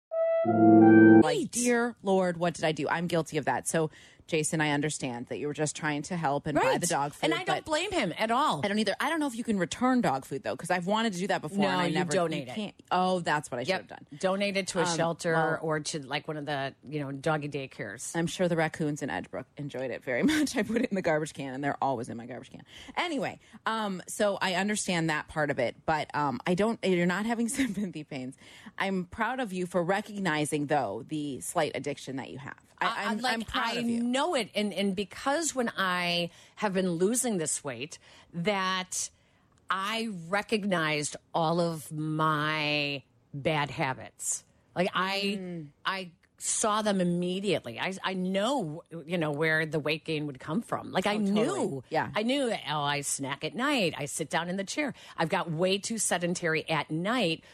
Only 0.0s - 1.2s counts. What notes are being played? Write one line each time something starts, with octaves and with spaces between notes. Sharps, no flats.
E5
A2 F3 A#3 F5
G5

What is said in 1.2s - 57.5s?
like, Right. dear Lord, what did I do? I'm guilty of that. So, Jason, I understand that you were just trying to help and buy the dog food. and I don't blame him at all. I don't either. I don't know if you can return dog food though, because I've wanted to do that before. No, and I you never donate it. can't. Oh, that's what I should have done. Donate it to a Um, shelter well- or to like one of the you know doggy daycares. I'm sure the raccoons in Edgebrook enjoyed it very much. I put it in the garbage can, and they're always in my garbage can. Anyway, um, so I understand that part of it, but um, I don't. You're not having sympathy pains. I'm proud of you for recognizing, though, the slight addiction that you have. I, I'm, like, I'm proud I of you. know it, and and because when I have been losing this weight, that I recognized all of my bad habits. Like I, Mm. I saw them immediately. I I know you know where the weight gain would come from. Like I Oh, totally. knew, Yeah. I knew that. Oh, I snack at night. I sit down in the chair. I've got way too sedentary at night.